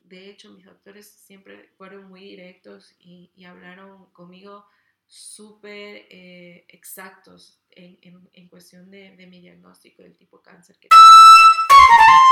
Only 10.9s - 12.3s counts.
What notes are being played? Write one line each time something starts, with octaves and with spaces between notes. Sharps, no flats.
E6
C#6
C6
A#5
A5
C6